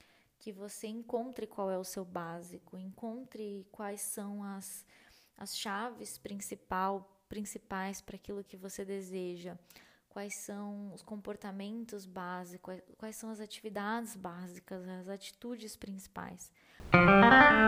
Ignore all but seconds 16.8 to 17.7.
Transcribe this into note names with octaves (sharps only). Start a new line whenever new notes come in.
F3
G3
A#3
C4
D4
A3